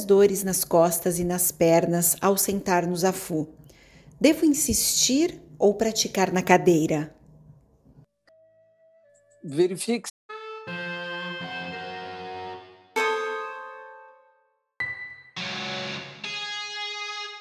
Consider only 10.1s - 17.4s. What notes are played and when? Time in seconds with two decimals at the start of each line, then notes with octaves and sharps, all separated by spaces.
10.29 A4
10.68 F3 C5
11.41 F2 F#5
11.73 F#4 A#4
12.96 A4 C5 C#5 D#6
14.80 B6
15.38 C#2 F#3
16.24 G#4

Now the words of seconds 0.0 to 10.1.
dores nas costas e nas pernas ao sentar no zafu. Devo insistir ou praticar na cadeira? Verifique